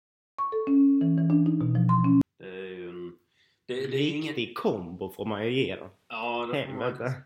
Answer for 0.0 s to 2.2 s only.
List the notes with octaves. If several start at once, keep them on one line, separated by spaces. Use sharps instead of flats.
C#6
A4
C#4
E3
E3
D4
D#4
B2
F3
C6
C#4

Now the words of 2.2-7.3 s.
Det är ju en... Det, det är ingen... Riktig kombo får man ju ge den. Ja, det, man-